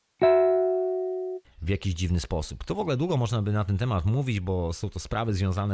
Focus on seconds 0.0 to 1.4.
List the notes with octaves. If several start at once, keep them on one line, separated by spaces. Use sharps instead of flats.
F#4 E5